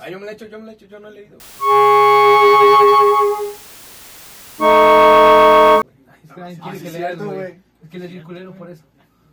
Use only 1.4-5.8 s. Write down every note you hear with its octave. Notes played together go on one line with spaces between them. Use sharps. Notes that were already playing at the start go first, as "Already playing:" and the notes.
G#4 C#6
A3 D#4 C#6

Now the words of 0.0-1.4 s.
Ah, yo me la he hecho, yo me la he hecho, yo no he leído,